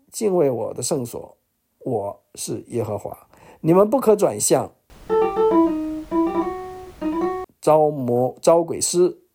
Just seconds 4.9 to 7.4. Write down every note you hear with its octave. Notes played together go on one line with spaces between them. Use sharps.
A4
G4
A4
E4
D#4
E4
G4
E4
F#4
D#4
E4
F#4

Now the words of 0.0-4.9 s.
敬畏我的圣所。我是耶和华。你们不可转向